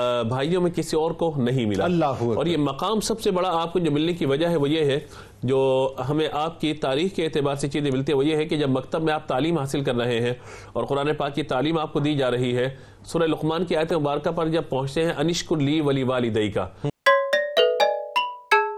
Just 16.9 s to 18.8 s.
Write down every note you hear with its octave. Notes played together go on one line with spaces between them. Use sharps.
C#5 C6 G#6 B6
D5 A#6
A4 B4 E5
D5 D#5 G#5
B5 F7 F#7
G#4 A5 E6 G#6 C#7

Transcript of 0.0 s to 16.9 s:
بھائیوں میں کسی اور کو نہیں ملا۔ اللہ اور یہ مقام سب سے بڑا آپ کو جو ملنے کی وجہ ہے وہ یہ ہے جو ہمیں آپ کی تاریخ کے اعتبار سے چیزیں ملتی ہیں وہ یہ ہے کہ جب مکتب میں آپ تعلیم حاصل کر رہے ہیں اور قرآن پاک کی تعلیم آپ کو دی جا رہی ہے سورہ لقمان کی آیت مبارکہ پر جب پہنچتے ہیں انشکر لی ولی والدئی کا